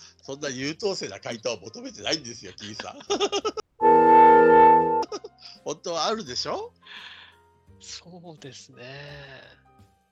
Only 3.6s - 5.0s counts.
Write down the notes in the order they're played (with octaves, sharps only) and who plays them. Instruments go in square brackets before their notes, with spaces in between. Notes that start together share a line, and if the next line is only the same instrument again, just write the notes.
[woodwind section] E2 A#4 A5